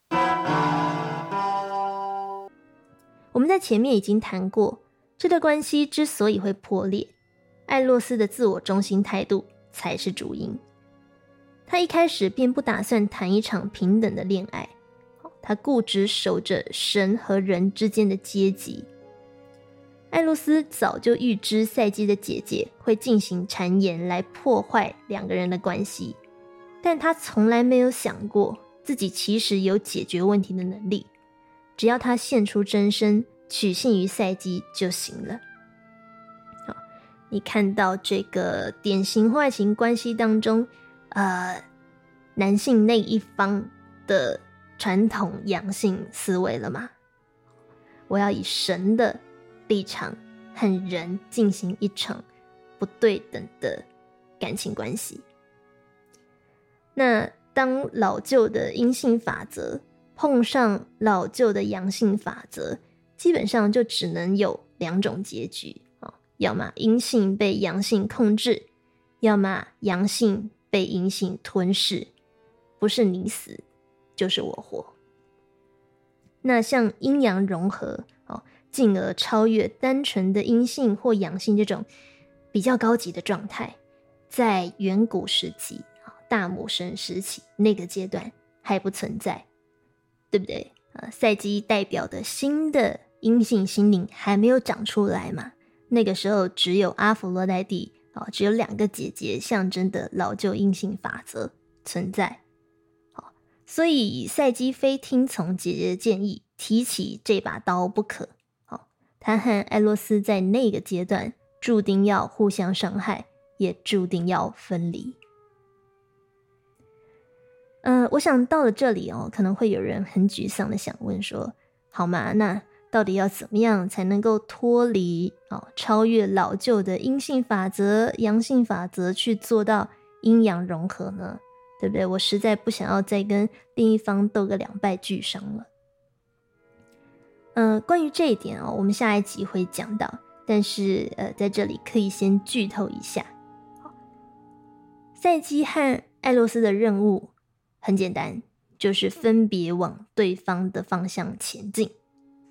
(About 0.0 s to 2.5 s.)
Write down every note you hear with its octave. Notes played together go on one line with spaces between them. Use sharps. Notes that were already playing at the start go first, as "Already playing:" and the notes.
F3 B3 E4
A#2 D3 E3
G3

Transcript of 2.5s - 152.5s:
我们在前面已经谈过，这段关系之所以会破裂。艾洛斯的自我中心态度才是主因。他一开始便不打算谈一场平等的恋爱，他固执守着神和人之间的阶级。艾洛斯早就预知赛基的姐姐会进行谗言来破坏两个人的关系，但他从来没有想过自己其实有解决问题的能力，只要他献出真身，取信于赛基就行了。好你看到这个典型外情关系当中，呃，男性那一方的传统阳性思维了吗？我要以神的立场和人进行一场不对等的感情关系。那当老旧的阴性法则碰上老旧的阳性法则，基本上就只能有两种结局啊。要么阴性被阳性控制，要么阳性被阴性吞噬，不是你死，就是我活。那像阴阳融合哦，进而超越单纯的阴性或阳性这种比较高级的状态，在远古时期啊，大魔神时期那个阶段还不存在，对不对？啊，赛基代表的新的阴性心灵还没有长出来嘛？那个时候只有阿佛洛代蒂哦，只有两个姐姐象征的老旧硬性法则存在。好，所以赛基非听从姐姐的建议，提起这把刀不可。好，他和艾洛斯在那个阶段注定要互相伤害，也注定要分离。嗯，我想到了这里哦，可能会有人很沮丧的想问说：好嘛？那？到底要怎么样才能够脱离啊，超越老旧的阴性法则、阳性法则，去做到阴阳融合呢？对不对？我实在不想要再跟另一方斗个两败俱伤了。嗯，关于这一点哦，我们下一集会讲到。但是呃，在这里可以先剧透一下。赛基和艾洛斯的任务很简单，就是分别往对方的方向前进。